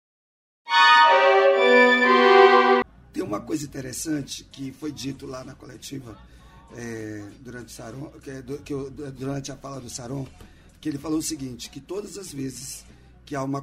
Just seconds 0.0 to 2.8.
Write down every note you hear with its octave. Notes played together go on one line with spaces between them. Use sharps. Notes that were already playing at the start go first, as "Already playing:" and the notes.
A#5 C#6 D#6 F#6 A6 A#6
G4 C#5 D5 E5
B3 A6 D7
B3 F#4 G4 C6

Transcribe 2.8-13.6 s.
Tem uma coisa interessante que foi dito lá na coletiva é, durante, Saron, que, é, que durante a fala do Saron, que ele falou o seguinte, que todas as vezes que há uma